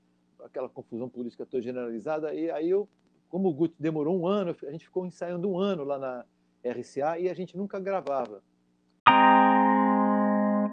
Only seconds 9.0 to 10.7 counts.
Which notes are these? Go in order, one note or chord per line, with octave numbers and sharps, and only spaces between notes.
G#3 C4 G5 A#5 D#6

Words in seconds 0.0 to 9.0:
aquela confusão política toda generalizada. E aí eu, como o Guti demorou um ano, a gente ficou ensaiando um ano lá na RCA e a gente nunca gravava.